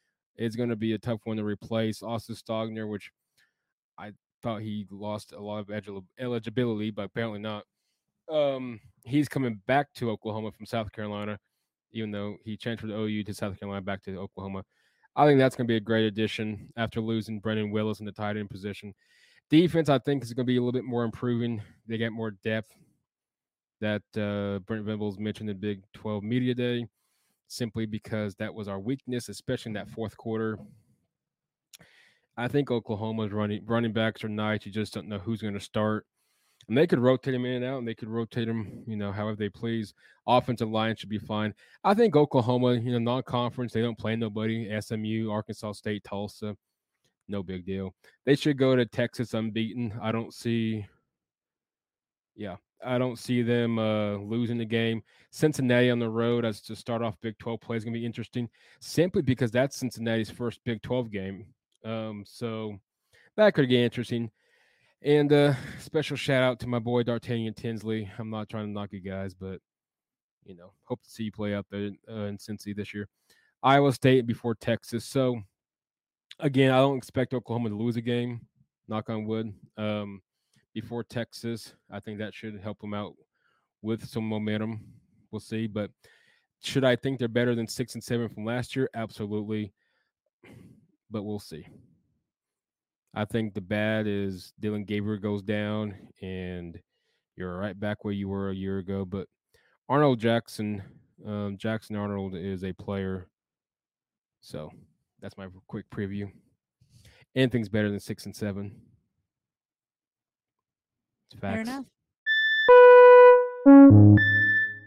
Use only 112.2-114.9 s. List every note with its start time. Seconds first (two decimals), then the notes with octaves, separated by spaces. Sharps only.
112.26 A6
112.69 B4
113.66 C#4
113.90 G#2
114.17 A6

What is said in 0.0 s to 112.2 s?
is going to be a tough one to replace. Austin Stogner, which I thought he lost a lot of eligibility, but apparently not. Um, he's coming back to Oklahoma from South Carolina, even though he transferred OU to South Carolina back to Oklahoma. I think that's going to be a great addition after losing Brayden Willis in the tight end position. Defense, I think, is going to be a little bit more improving. They get more depth. That uh, Brent Venables mentioned the Big 12 Media Day simply because that was our weakness, especially in that fourth quarter. I think Oklahoma's running running backs are nice. You just don't know who's going to start. And they could rotate them in and out, and they could rotate them, you know, however they please. Offensive line should be fine. I think Oklahoma, you know, non-conference, they don't play nobody. SMU, Arkansas State, Tulsa, no big deal. They should go to Texas unbeaten. I don't see, yeah, I don't see them uh, losing the game. Cincinnati on the road as to start off Big 12 play is going to be interesting simply because that's Cincinnati's first Big 12 game. Um, so that could get interesting. And uh, special shout out to my boy D'Artagnan Tinsley. I'm not trying to knock you guys, but you know, hope to see you play out there uh, in Cincy this year. Iowa State before Texas. So again, I don't expect Oklahoma to lose a game. Knock on wood. Um, before Texas. I think that should help them out with some momentum. We'll see. But should I think they're better than six and seven from last year? Absolutely. But we'll see. I think the bad is Dillon Gabriel goes down and you're right back where you were a year ago. But Arnold Jackson, um, Jackson Arnold is a player. So that's my quick preview. Anything's better than six and seven. Fair enough.